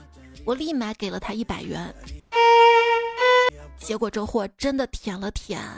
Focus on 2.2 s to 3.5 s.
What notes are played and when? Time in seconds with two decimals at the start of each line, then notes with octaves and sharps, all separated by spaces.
2.34 A#4
3.19 B4